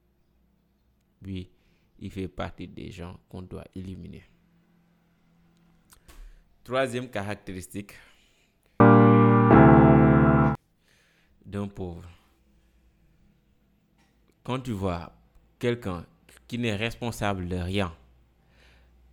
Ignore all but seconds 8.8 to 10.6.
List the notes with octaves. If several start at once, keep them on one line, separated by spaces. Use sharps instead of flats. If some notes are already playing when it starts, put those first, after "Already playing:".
Already playing: A#2 G3 A#3 D4
D2 C3 E3 A3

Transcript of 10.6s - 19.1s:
d'un pauvre. Quand tu vois quelqu'un qui n'est responsable de rien,